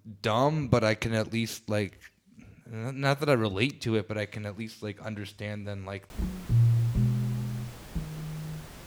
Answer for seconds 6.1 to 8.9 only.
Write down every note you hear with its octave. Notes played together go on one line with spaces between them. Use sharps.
F#3 G3
A#2
B2 G#3
D#3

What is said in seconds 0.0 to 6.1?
dumb, but I can at least like not that I relate to it, but I can at least like understand then like